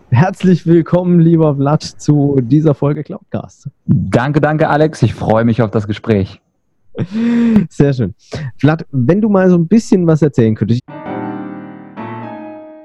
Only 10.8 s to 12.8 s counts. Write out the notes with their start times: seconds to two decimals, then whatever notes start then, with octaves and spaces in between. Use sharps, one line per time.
10.88 D3 D4 D#4
11.05 A#2 D#3 G3 C4 D4 F#5
11.96 A#2 A3 C#4
12.22 D#4 G#5